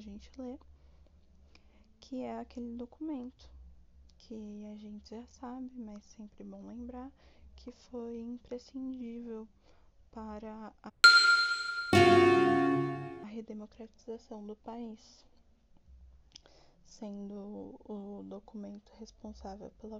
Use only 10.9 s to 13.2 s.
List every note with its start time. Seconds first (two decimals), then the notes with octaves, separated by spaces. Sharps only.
11.04 F6
11.93 C#3 F4 F#4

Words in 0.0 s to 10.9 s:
gente ler, que é aquele documento que a gente já sabe, mas sempre bom lembrar que foi imprescindível para a